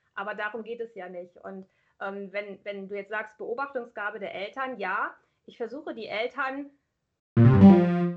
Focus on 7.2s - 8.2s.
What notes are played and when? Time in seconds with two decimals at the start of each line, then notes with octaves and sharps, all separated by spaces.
7.37 A#2
7.45 C3
7.53 G2
7.61 G3
7.69 F3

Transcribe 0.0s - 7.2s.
Aber darum geht es ja nicht. Und ähm, wenn, wenn du jetzt sagst, Beobachtungsgabe der Eltern, ja, ich versuche die Eltern